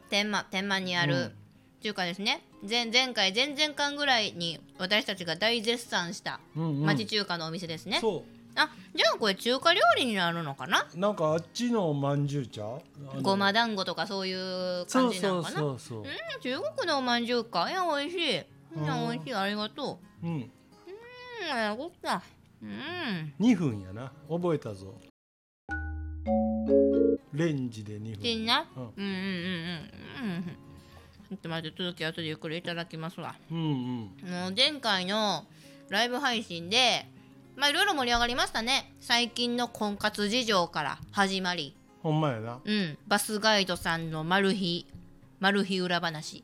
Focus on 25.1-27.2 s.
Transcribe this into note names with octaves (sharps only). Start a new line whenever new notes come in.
D#2 F#6
A3 C#5 F#5
C#4 G#4 C#5
C#4 F4 A4 A#4